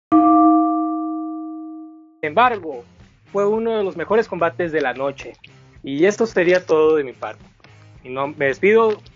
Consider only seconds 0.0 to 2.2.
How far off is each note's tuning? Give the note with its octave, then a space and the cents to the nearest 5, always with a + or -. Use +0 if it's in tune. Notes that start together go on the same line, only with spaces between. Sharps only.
D#4 +25 F5 +0 D6 +0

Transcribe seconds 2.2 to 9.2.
embargo, fue uno de los mejores combates de la noche. Y esto sería todo de mi parte. Y no, me despido,